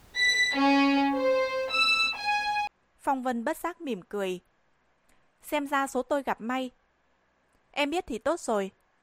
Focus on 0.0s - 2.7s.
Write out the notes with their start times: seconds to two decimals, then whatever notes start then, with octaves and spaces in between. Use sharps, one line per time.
0.18 B6
0.56 C#4
1.14 C5
1.72 E6
2.16 G#5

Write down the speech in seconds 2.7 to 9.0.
Phong Vân bất giác mỉm cười. Xem ra số tôi gặp may. Em biết thì tốt rồi.